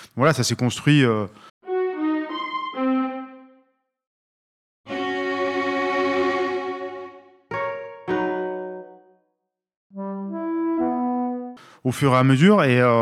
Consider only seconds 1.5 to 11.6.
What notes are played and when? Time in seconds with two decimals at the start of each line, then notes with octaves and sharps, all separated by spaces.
1.65 F#4
1.99 D#4
2.31 C6
2.76 C4
4.89 C#4 F#4
7.51 A#4 C#5
8.08 F#3 D#4 B4
9.93 G3
10.25 E4
10.79 B3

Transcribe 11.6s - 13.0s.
au fur et à mesure. Et